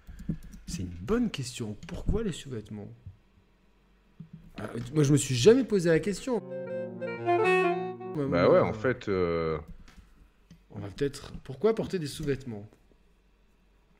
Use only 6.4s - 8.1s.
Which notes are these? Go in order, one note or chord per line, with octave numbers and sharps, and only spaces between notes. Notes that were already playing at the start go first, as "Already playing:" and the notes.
Already playing: C3 F#3
C5
A#2
A#4
C5
F3
C5
A#4
A#2
F4
A4
F3 F#4
F4
A#2 F#4
F#3 F#4